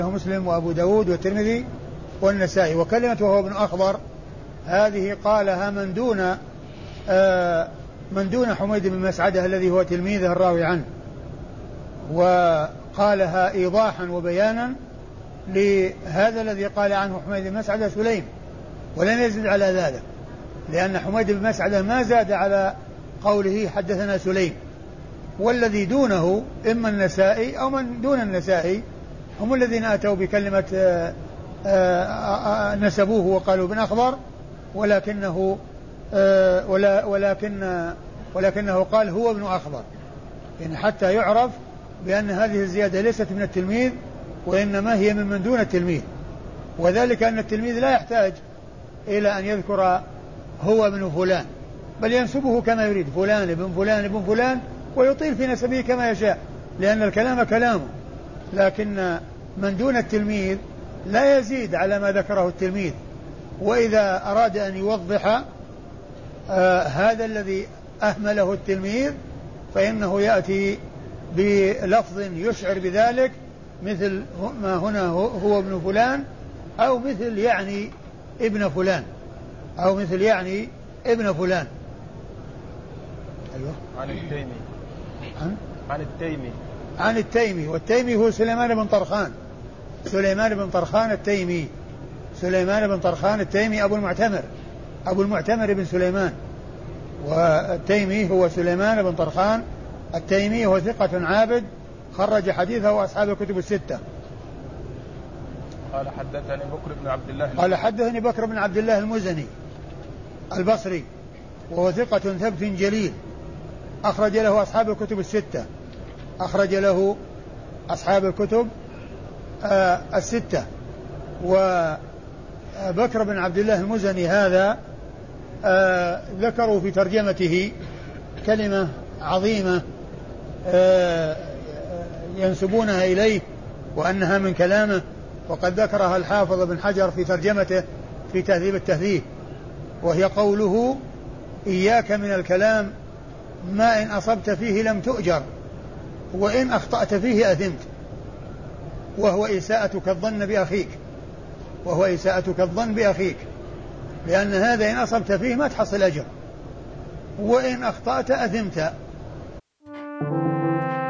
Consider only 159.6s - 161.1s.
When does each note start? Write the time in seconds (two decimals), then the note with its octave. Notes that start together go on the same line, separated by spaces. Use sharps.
159.83 D4
160.21 D3
160.30 E3 C4
160.45 D3
160.62 E3
160.77 E3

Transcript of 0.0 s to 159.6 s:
له مسلم وأبو داود والترمذي والنسائي. وكلمة وهو ابن أخضر هذه قالها من دون آه من دون حميد بن مسعدة الذي هو تلميذه الراوي عنه. وقالها إيضاحا وبيانا لهذا الذي قال عنه حميد بن مسعدة سليم. ولم يزد على ذلك لأن حميد بن مسعدة ما زاد على قوله حدثنا سليم. والذي دونه إما النسائي أو من دون النسائي هم الذين أتوا بكلمة آه، آآ آه، نسبوه وقالوا ابن أخضر ولكنه آه، ولا ولكن ولكنه قال هو ابن أخضر. يعني حتى يعرف بأن هذه الزيادة ليست من التلميذ وإنما هي ممن دون التلميذ. وذلك أن التلميذ لا يحتاج إلى أن يذكر هو ابن فلان بل ينسبه كما يريد فلان ابن فلان ابن فلان ويطيل في نسبه كما يشاء لأن الكلام كلامه. لكن من دون التلميذ لا يزيد على ما ذكره التلميذ. وإذا أراد أن يوضح آه هذا الذي أهمله التلميذ فإنه يأتي بلفظ يشعر بذلك مثل ما هنا هو ابن فلان أو مثل يعني ابن فلان أو مثل يعني ابن فلان. أيوه. عن التيمي عن؟ عن التيمي. عن التيمي. والتيمي هو سليمان بن طرخان. سليمان بن طرخان التيمي. سليمان بن طرخان التيمي أبو المعتمر. أبو المعتمر بن سليمان. والتيمي هو سليمان بن طرخان. التيمي هو ثقة عابد. خرج حديثه أصحاب الكتب الستة. قال حدثني بكر بن عبد الله قال حدثني بكر بن عبد الله المزني البصري. وهو ثقة ثبت جليل. أخرج له أصحاب الكتب الستة. أخرج له أصحاب الكتب آه الستة. وبكر بن عبد الله المزني هذا آه ذكروا في ترجمته كلمة عظيمة آه ينسبونها إليه وأنها من كلامه وقد ذكرها الحافظ بن حجر في ترجمته في تهذيب التهذيب. وهي قوله إياك من الكلام ما إن أصبت فيه لم تؤجر وإن أخطأت فيه أثمت. وهو إساءتك الظن بأخيك وهو إساءتك الظن بأخيك. لأن هذا إن أصبت فيه ما تحصل أجر. وإن أخطأت أثمت.